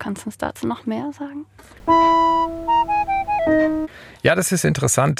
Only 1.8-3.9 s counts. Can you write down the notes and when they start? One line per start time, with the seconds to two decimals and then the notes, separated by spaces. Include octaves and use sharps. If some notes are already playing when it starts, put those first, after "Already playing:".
1.87 E4 B5
2.68 A#5
2.88 G#5
3.07 G5
3.27 G#5
3.39 E5
3.47 D#4 D#5